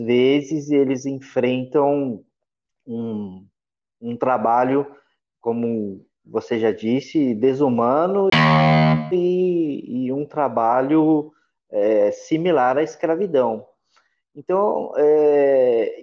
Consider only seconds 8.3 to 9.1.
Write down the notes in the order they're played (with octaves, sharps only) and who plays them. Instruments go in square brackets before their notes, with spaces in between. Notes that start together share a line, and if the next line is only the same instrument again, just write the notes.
[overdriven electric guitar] D#2